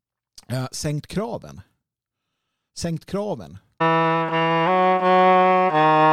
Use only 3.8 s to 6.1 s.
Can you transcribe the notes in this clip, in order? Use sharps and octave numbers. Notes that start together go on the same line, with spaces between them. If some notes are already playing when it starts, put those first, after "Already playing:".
Already playing: E3
E3
F#3
F#3
D#3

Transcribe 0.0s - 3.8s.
eh, sänkt kraven. Sänkt kraven